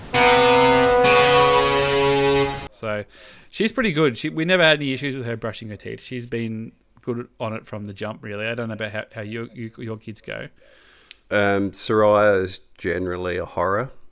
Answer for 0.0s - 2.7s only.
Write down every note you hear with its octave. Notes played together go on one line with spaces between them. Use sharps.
C3 B3
C#3